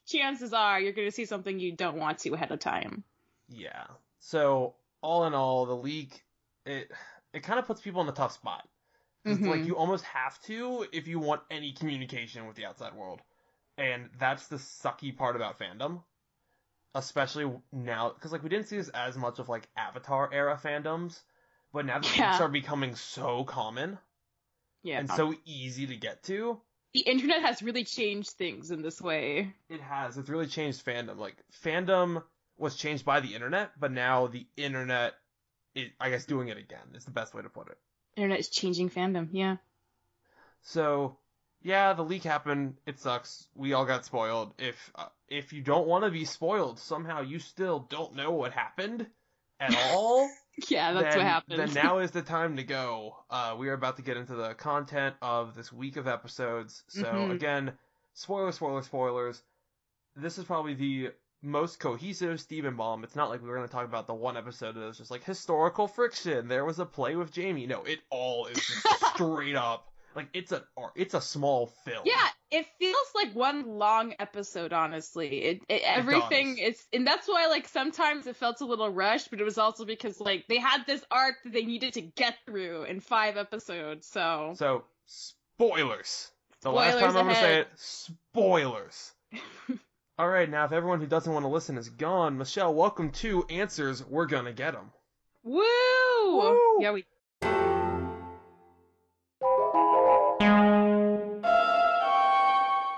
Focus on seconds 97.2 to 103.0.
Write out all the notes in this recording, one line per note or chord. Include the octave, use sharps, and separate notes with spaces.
F2 F#3 A3 G4 A5
C5 G5 B5
G#4 D#5 E5
E4 F5 G#5 B5
G#4 A#4 C5 D#5 F5 A5
C5 D5 F5 G#5 B5
G#3
E5 F5
G5 C#6